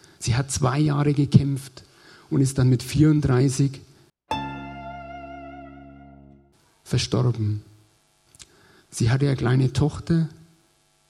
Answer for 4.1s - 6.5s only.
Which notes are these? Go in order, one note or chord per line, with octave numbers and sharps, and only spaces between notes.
C#2 F5 A5 E7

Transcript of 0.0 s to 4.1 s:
Sie hat zwei Jahre gekämpft und ist dann mit 34